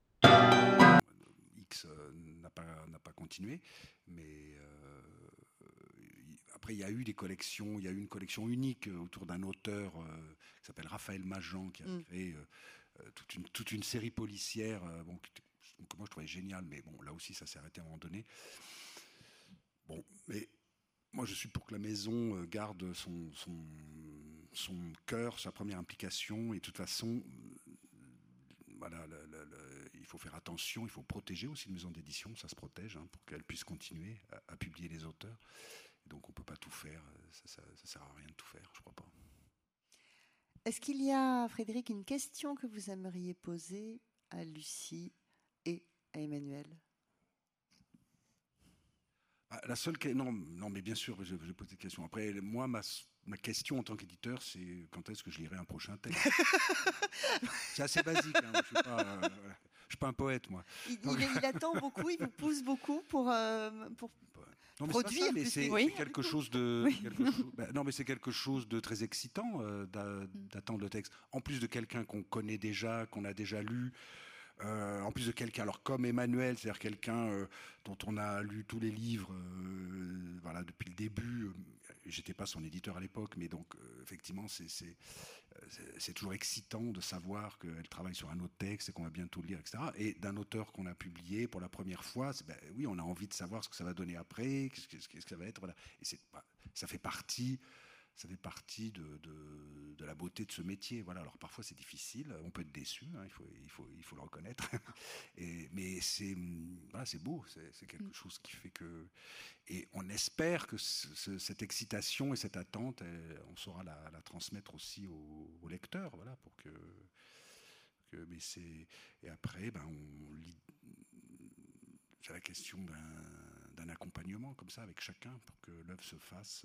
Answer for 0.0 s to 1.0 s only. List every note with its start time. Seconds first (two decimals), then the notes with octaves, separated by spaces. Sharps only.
0.24 B2 G3 D4 F5
0.52 G5
0.79 D3 F3 B3 B5